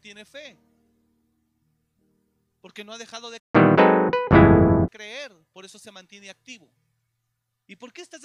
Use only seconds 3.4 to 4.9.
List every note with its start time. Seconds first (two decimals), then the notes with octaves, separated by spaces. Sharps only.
3.55 A#2 D#3 E3 G3 B3
3.78 F#3 G#3 C4 D#4 A4 B4
4.13 B4
4.31 G1 F2 A2 E3 G#3 E4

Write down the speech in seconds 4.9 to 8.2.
creer, por eso se mantiene activo. ¿Y por qué estás